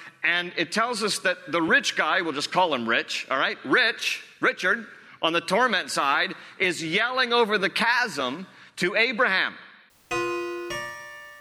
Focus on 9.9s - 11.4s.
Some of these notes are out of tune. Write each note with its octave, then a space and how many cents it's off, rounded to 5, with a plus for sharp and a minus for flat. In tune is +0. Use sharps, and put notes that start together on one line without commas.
F4 +0 B4 -20 D#6 +0
D5 +5 A#5 +25 C#6 -5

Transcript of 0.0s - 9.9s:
And it tells us that the rich guy, we'll just call him Rich, all right? Rich, Richard, on the torment side, is yelling over the chasm to Abraham,